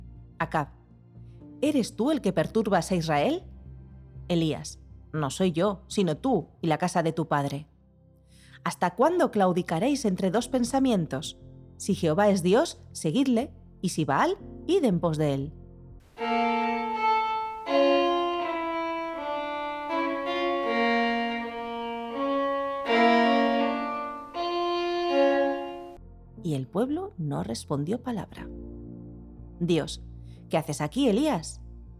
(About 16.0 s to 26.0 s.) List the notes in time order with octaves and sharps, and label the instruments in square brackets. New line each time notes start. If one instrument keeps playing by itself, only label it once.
[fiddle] A#3 [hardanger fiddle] A4
[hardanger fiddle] A4
[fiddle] C#4 [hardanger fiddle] F4
[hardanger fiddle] E4
D4
[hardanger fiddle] C#4 [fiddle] E4
[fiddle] F4
A#3
[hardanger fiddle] A#3
C#4
[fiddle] A#3 [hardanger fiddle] E4
[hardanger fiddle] C#4
D4
F4
[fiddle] C#4